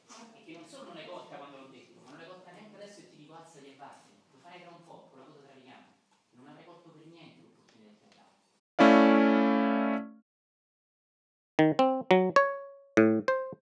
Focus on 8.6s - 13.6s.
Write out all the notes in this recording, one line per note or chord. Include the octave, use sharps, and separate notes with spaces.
A3 C#4 E4 D5 F5
D#3
C4
F#3
C#5
A2
C5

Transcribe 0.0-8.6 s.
e che non solo non hai colta quando l'ho detto, ma non hai colta neanche adesso e ti dico alzati e vattene. Lo farai tra un po', con la cosa tra le gambe. Non avrei colto per niente l'opportunità ho dato.